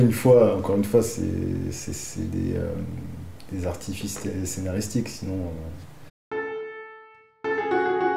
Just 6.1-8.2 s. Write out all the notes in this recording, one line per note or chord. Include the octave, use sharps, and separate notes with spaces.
A4
A4
G#4
F#4
G#4
F#4